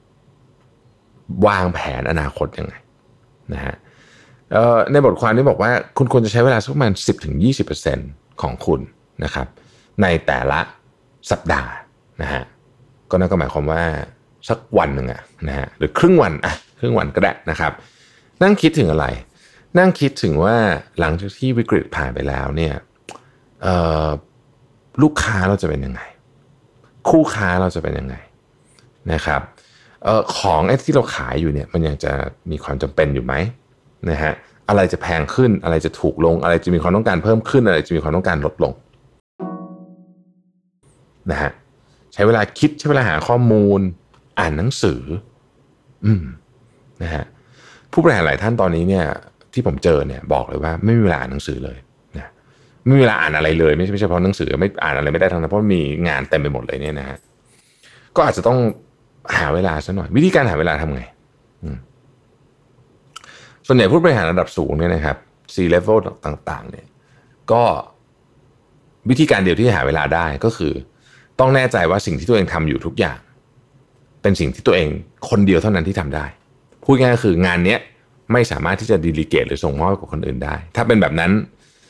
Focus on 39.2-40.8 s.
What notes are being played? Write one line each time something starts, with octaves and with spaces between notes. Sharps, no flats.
F3 F#3 A#3 D#4 E4 F#4